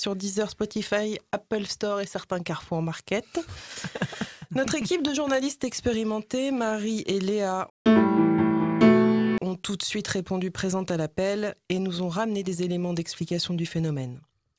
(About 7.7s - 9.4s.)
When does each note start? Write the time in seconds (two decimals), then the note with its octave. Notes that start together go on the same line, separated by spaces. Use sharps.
7.86 A3
7.96 A2 G3
8.17 E3
8.38 A2
8.60 E3
8.81 B2 A3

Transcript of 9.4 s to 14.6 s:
ont tout de suite répondu présentes à l'appel et nous ont ramené des éléments d'explication du phénomène.